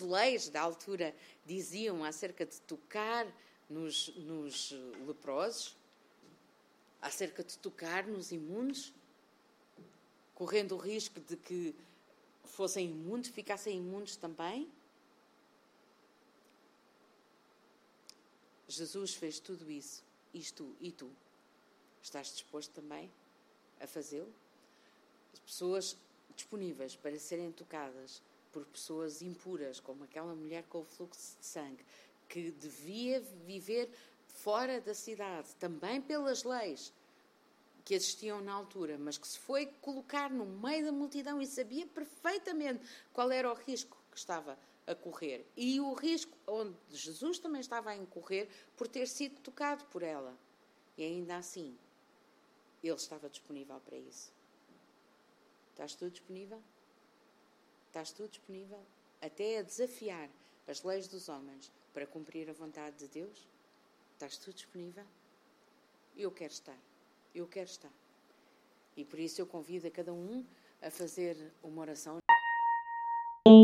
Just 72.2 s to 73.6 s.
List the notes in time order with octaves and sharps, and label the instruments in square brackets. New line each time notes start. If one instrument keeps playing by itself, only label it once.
[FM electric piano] A#5
A3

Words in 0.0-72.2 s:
leis da altura diziam acerca de tocar nos, nos leprosos, acerca de tocar nos imundos, correndo o risco de que fossem imundos, ficassem imundos também. Jesus fez tudo isso, isto e tu. Estás disposto também a fazê-lo? As pessoas disponíveis para serem tocadas por pessoas impuras, como aquela mulher com o fluxo de sangue, que devia viver fora da cidade, também pelas leis que existiam na altura, mas que se foi colocar no meio da multidão e sabia perfeitamente qual era o risco que estava a correr e o risco onde Jesus também estava a incorrer por ter sido tocado por ela. E ainda assim, ele estava disponível para isso. Estás tu disponível? Estás tu disponível até a desafiar as leis dos homens para cumprir a vontade de Deus? Estás tu disponível? Eu quero estar. Eu quero estar. E por isso eu convido a cada um a fazer uma oração